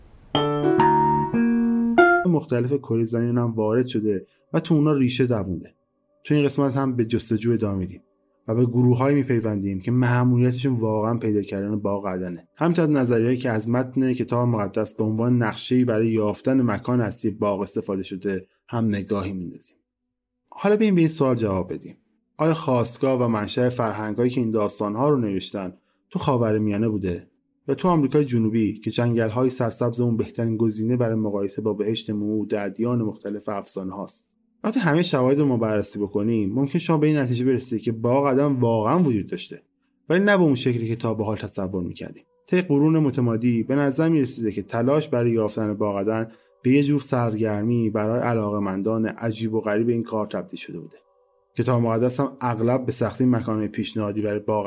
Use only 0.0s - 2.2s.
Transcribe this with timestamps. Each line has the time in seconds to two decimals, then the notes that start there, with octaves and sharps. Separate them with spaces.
0.35 D3 A4 G7
0.63 E4 F#4
0.78 D2 A#5
1.34 A#3
1.98 F4 F5